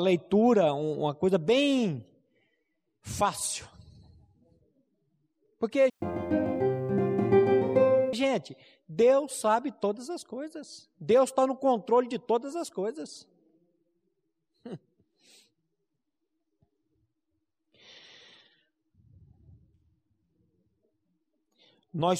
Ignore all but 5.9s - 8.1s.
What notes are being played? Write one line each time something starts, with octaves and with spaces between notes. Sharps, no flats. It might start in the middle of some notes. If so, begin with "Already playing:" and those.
F2 F4
F4
C4 D#4
F4
C3 G4
G3
F4
A#2 F4
G4
C4 G4
A#4
C4 C5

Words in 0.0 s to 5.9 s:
leitura, uma coisa bem fácil. Porque,